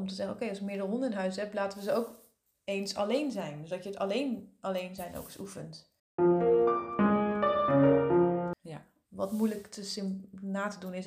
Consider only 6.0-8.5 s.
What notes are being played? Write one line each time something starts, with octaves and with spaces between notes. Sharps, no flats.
F3
A#3
D6
G#3
D5
C#3
A#4
F3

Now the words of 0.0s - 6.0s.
Om te zeggen, oké, als ik meerdere honden in huis heb, laten we ze ook eens alleen zijn. Dus dat je het alleen, alleen zijn ook eens oefent.